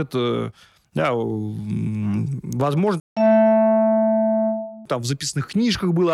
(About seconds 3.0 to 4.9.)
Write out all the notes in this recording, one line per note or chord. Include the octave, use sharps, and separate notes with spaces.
A3 E5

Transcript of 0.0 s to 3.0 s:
это да, возможно,